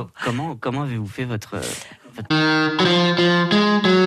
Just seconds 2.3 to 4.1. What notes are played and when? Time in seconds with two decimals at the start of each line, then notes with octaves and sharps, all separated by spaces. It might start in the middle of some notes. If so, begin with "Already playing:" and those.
Already playing: D#3
2.80 F#3
2.85 F3
3.19 F3
3.52 G#3
3.85 F#3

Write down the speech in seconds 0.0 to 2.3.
Comment comment avez-vous fait votre votre